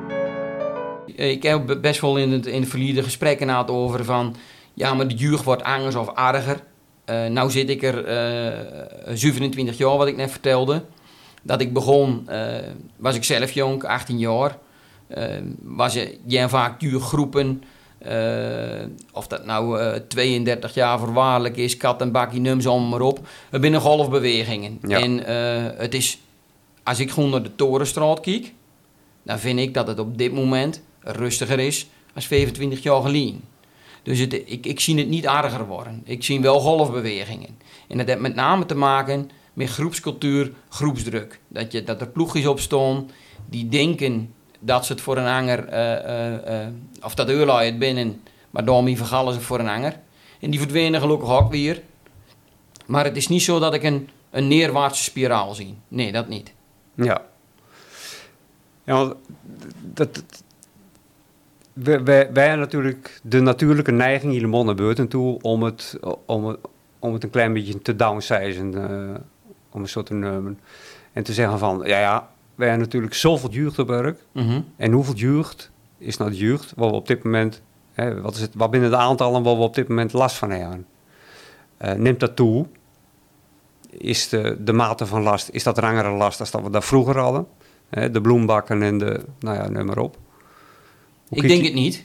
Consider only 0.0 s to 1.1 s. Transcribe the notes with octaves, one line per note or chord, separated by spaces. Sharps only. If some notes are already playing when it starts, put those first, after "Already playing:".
Already playing: E2 C#3 F#3 A3
C#5
C#5
C#5
D5
B4